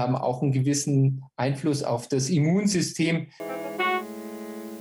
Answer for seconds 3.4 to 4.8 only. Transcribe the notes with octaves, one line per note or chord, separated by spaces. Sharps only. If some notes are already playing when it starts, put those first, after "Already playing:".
Already playing: G#2 E3 G#3
C4
C#4
A2 G#3 F#4